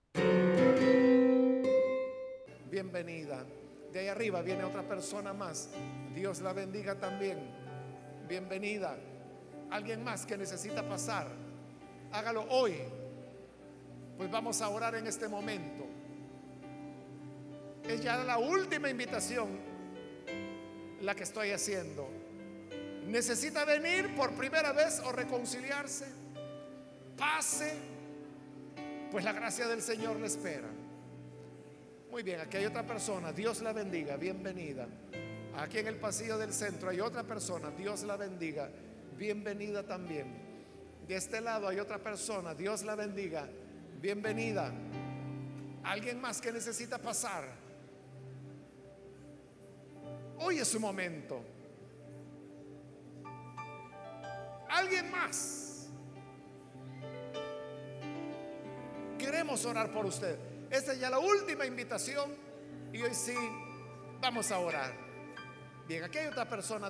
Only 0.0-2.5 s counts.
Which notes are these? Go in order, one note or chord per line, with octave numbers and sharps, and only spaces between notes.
E2 D3 F3 F#3 A#4
B2 E3 B3 C4
C4 A#4 B4
C5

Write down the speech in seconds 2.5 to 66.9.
Bienvenida. De ahí arriba viene otra persona más. Dios la bendiga también. Bienvenida. Alguien más que necesita pasar. Hágalo hoy. Pues vamos a orar en este momento. Es ya la última invitación la que estoy haciendo. ¿Necesita venir por primera vez o reconciliarse? Pase, pues la gracia del Señor le espera. Muy bien, aquí hay otra persona, Dios la bendiga, bienvenida. Aquí en el pasillo del centro hay otra persona, Dios la bendiga, bienvenida también. De este lado hay otra persona, Dios la bendiga, bienvenida. Alguien más que necesita pasar. Hoy es su momento. Alguien más. Queremos orar por usted. Esta es ya la última invitación y hoy sí vamos a orar. Bien, aquí hay otra persona.